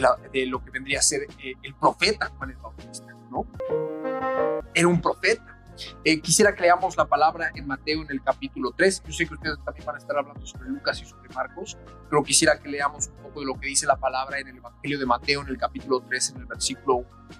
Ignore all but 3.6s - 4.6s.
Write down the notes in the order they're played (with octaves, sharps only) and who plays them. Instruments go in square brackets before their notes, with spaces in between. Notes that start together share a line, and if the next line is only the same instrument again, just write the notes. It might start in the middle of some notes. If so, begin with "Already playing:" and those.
Already playing: [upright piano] C5
[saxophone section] D#3 [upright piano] A#4
[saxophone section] D#3
C4
[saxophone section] C4 [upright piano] C5
[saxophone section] D#3 [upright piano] D5